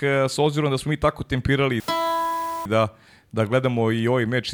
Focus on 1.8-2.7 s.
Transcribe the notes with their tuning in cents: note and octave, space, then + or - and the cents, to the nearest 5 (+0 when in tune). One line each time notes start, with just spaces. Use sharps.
E4 +10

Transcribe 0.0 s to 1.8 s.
e, s obzirom da smo mi tako tempirali